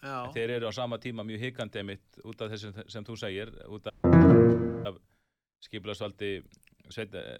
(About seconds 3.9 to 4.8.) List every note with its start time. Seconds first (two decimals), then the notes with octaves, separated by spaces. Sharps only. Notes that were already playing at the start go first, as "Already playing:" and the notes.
4.04 F2
4.13 E3
4.21 F#2
4.30 A#2